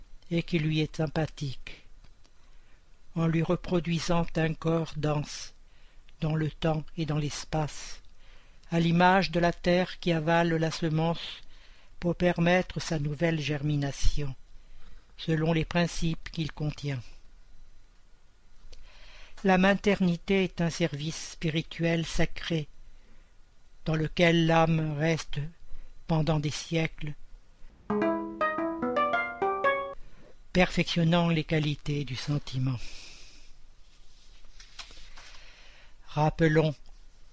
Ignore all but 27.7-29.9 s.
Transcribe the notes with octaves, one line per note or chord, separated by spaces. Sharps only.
G#3
E4
D#5
E4
B3
D5
F5
G4
C#5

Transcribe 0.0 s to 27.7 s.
et qui lui est sympathique en lui reproduisant un corps dense, dans le temps et dans l'espace, à l'image de la terre qui avale la semence permettre sa nouvelle germination, selon les principes qu'il contient. La maternité est un service spirituel sacré, dans lequel l'âme reste pendant des siècles,